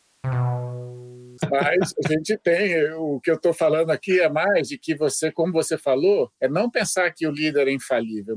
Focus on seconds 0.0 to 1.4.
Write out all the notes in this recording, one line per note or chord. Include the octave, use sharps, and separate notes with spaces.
C3
B2